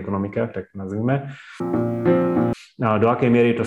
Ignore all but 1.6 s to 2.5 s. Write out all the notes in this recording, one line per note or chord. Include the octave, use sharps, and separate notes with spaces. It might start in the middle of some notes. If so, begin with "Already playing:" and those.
Already playing: A#2 F3 C4
A#2
F3 C4
A#2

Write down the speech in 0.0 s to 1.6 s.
ekonomikách, tak nazvime.